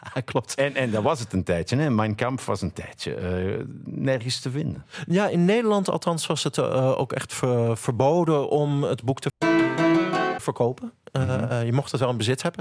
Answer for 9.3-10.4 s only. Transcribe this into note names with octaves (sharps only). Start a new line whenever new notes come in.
E3 A3 E4
C3
E3 A3 E4
F#3
A3 C4 F#4